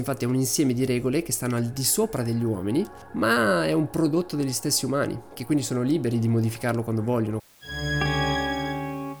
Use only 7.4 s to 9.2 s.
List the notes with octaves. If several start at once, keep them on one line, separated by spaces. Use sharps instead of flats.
C#2 D3 G#6
C#4 G4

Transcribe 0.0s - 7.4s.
infatti è un insieme di regole che stanno al di sopra degli uomini, ma è un prodotto degli stessi umani, che quindi sono liberi di modificarlo quando vogliono,